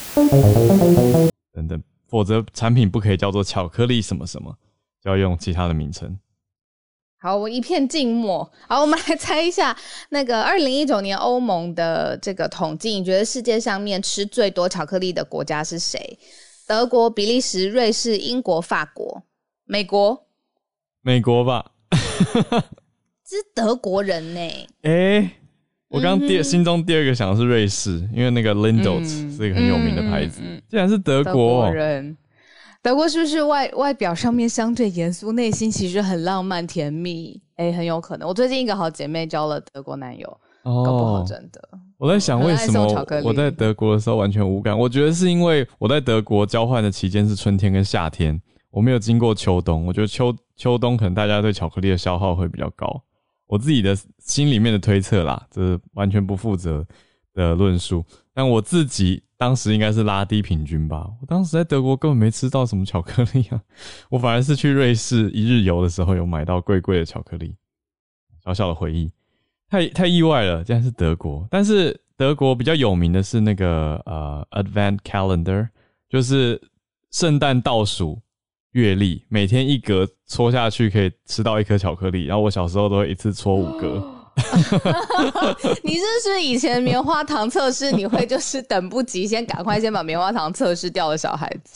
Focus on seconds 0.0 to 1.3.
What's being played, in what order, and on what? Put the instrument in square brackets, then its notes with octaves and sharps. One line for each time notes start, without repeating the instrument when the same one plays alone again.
[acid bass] D4
C#3
G#2
A#2
G3
F3
B2
E3